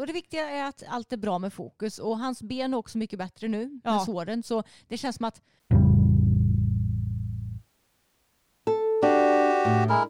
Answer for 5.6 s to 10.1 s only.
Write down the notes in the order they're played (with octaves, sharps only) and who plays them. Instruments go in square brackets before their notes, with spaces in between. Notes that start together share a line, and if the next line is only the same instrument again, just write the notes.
[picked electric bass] A1 F2 C#3 G3
[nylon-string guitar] A4
[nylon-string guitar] D4 [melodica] F#4 G4
[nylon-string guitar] A2
[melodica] G#3 E4 A#4